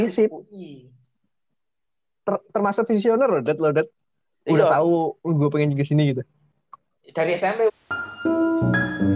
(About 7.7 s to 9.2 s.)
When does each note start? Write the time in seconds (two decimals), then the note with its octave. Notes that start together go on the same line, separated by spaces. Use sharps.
7.91 F6
8.25 E4
8.61 B1
8.74 G#6
9.00 G2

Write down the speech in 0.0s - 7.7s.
FISIP UI. Ter termasuk visioner loh, Dad, loh, Dad. Udah iya. tahu oh, gue pengen juga sini gitu. Dari SMP